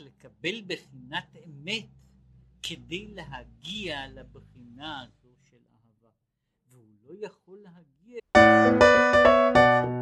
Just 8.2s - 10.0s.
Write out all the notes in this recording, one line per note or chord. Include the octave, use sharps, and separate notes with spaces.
A2 D5 F#5
B3
B4 D5
B3
D5
B3 C#5 E5
B2 D5 F#5
B2